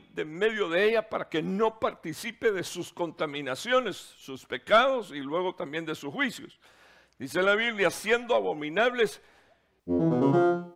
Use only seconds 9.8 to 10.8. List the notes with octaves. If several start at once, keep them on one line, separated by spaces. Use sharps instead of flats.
F2
E3
B2
C#3
F3